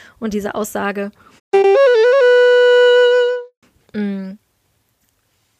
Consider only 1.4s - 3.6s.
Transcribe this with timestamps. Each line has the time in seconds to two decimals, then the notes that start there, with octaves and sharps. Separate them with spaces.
1.54 G4
1.64 G4
1.76 C#5
1.87 B4
1.95 A4
2.04 B4
2.13 C#5
2.21 B4